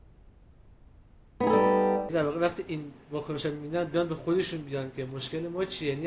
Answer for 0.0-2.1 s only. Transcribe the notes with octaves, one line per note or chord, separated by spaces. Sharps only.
G3 B3 D#4 G#4 A4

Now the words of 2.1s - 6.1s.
در واقع وقتی این واکنش میدن بیان به خودشون بیان که مشکل ما چیه؟ یعنی